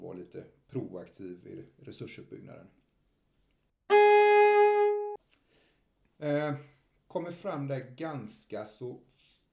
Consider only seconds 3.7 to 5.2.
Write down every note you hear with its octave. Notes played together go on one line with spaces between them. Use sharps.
G#4